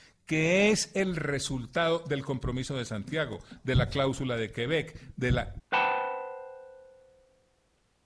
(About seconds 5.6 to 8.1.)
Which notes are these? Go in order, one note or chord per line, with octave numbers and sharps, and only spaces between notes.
B4 C5 F#5 G5 A5 B5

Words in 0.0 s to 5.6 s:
que es el resultado del compromiso de Santiago, de la cláusula de Quebec, de la